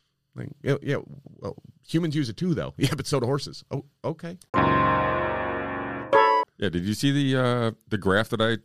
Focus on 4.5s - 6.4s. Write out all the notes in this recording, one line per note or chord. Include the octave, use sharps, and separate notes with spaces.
C#2 F#2 A#2 D#4 C5
A4 C#5 B5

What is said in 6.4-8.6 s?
Yeah, did you see the uh, the graph that I